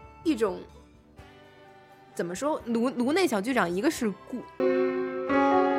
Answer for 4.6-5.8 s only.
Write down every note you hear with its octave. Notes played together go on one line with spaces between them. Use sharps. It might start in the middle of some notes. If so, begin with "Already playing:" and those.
Already playing: C4 F#4
C#4 G#4
F#4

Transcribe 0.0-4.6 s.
一种怎么说颅颅内小剧场，一个是孤，